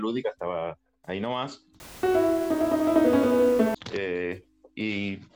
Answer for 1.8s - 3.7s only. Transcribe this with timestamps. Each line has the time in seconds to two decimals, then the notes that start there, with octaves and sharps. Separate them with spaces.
2.03 F#4
2.15 E4
2.50 D#4
2.61 E4
2.71 D#4
2.87 E4
2.96 D#4
3.05 B3
3.13 C#4
3.23 B3
3.59 A3